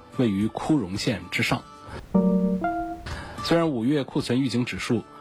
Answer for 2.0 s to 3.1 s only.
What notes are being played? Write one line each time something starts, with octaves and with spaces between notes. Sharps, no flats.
F#3 G3 A3 A#4 D5
E4 F5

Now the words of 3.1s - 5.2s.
虽然五月库存预警指数